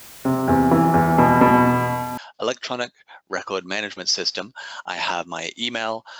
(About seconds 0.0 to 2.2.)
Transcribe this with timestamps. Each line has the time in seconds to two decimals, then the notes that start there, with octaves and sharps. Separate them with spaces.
0.25 C3
0.48 E2
0.71 E3
0.94 E2
1.18 B2
1.41 B2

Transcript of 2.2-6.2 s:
electronic record management system. I have my email.